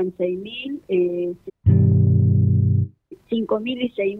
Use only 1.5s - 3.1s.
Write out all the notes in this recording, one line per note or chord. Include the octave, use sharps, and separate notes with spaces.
G2 B2 D#3 G3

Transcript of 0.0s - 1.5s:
en 6 mil, eh,